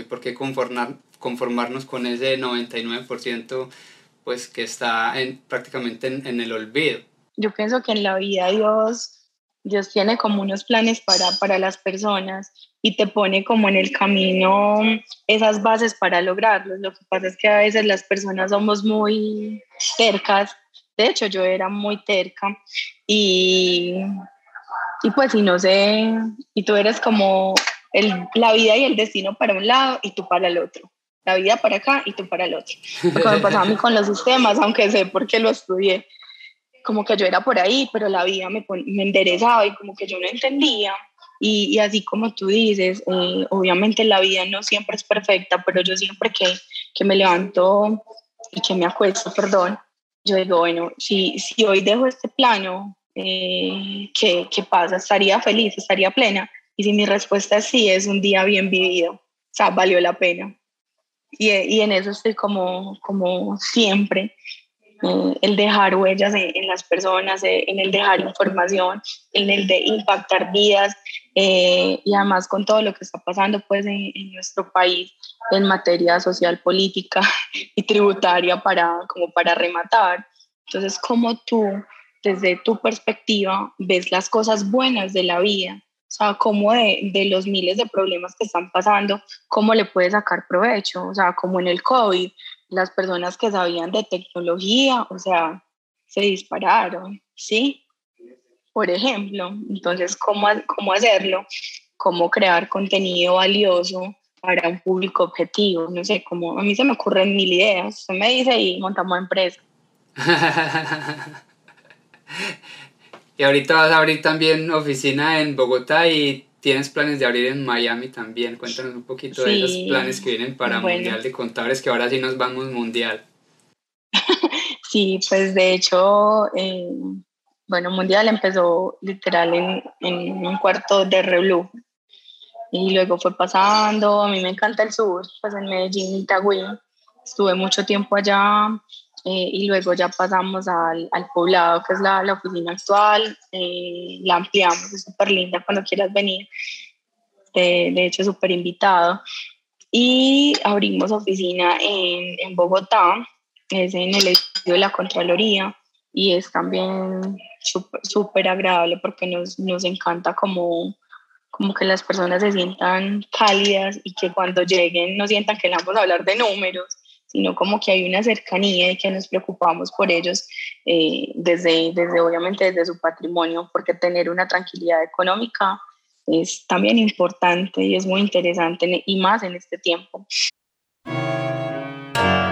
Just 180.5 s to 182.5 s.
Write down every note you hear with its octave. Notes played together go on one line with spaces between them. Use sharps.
C3 D#3 E4 F#4 C#5
C#3
F#2 C#3 A#3 E4 A#4 D5 G#5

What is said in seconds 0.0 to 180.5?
por qué conformar, conformarnos con ese 99% pues que está en, prácticamente en, en, el olvido. Yo pienso que en la vida Dios, Dios tiene como unos planes para, para las personas y te pone como en el camino esas bases para lograrlos. Lo que pasa es que a veces las personas somos muy tercas. De hecho, yo era muy terca y, y pues si no sé, y tú eres como el, la vida y el destino para un lado y tú para el otro la vida para acá y tú para el otro. Porque me pasaba a mí con los sistemas, aunque sé por qué lo estudié, como que yo era por ahí, pero la vida me, me enderezaba y como que yo no entendía. Y, y así como tú dices, eh, obviamente la vida no siempre es perfecta, pero yo siempre que, que me levanto y que me acuesto, perdón, yo digo, bueno, si, si hoy dejo este plano, eh, ¿qué, ¿qué pasa? ¿Estaría feliz? ¿Estaría plena? Y si mi respuesta es sí, es un día bien vivido, o sea, valió la pena y, y en eso estoy como, como siempre, eh, el dejar huellas en, las personas, eh, en el dejar información, en el de impactar vidas eh, y además con todo lo que está pasando pues en, en, nuestro país en materia social, política y tributaria para, como para rematar. Entonces, ¿cómo tú, desde tu perspectiva, ves las cosas buenas de la vida? O sea, cómo de, de, los miles de problemas que están pasando, cómo le puede sacar provecho. O sea, como en el COVID, las personas que sabían de tecnología, o sea, se dispararon, ¿sí? Por ejemplo, entonces, ¿cómo, cómo hacerlo? ¿Cómo crear contenido valioso para un público objetivo? No sé, como a mí se me ocurren mil ideas. Usted me dice y montamos empresa. Y ahorita vas a abrir también oficina en Bogotá y tienes planes de abrir en Miami también. Cuéntanos un poquito de esos planes que vienen para Mundial de Contadores, que ahora sí nos vamos mundial. sí, pues de hecho, eh, bueno, Mundial empezó literal en, en un cuarto de reloj. y luego fue pasando, a mí me encanta el sur, pues en Medellín, Itagüí, estuve mucho tiempo allá eh, y luego ya pasamos al, al poblado, que es la, la oficina actual, eh, la ampliamos, es súper linda cuando quieras venir, de, de hecho súper invitado. Y abrimos oficina en, en Bogotá, es en el edificio de la Contraloría y es también súper agradable porque nos, nos encanta como como que las personas se sientan cálidas y que cuando lleguen no sientan que le vamos a hablar de números, sino como que hay una cercanía y que nos preocupamos por ellos eh, desde, desde, obviamente, desde su patrimonio, porque tener una tranquilidad económica es también importante y es muy interesante y más en este tiempo.